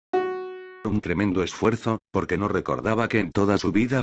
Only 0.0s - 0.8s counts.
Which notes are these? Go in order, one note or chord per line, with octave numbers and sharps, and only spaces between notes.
F#4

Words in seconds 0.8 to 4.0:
un tremendo esfuerzo, porque no recordaba que en toda su vida